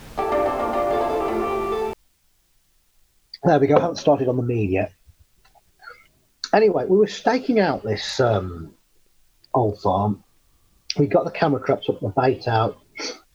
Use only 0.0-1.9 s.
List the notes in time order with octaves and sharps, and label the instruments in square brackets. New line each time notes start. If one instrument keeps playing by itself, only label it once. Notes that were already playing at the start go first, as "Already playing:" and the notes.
[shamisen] E4 G4 [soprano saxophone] A4
[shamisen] D4 F4
C4 E4
A#3 D4
[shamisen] D4 F4 [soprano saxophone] G4
[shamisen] F4 [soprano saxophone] A4
[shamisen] C4 E4
[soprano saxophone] A4
G4
[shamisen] A3 [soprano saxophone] F4
[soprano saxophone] G4
A4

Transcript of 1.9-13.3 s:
There we go. I haven't started on the mead yet. Anyway, we were staking out this um, old farm. We got the camera traps up, the bait out,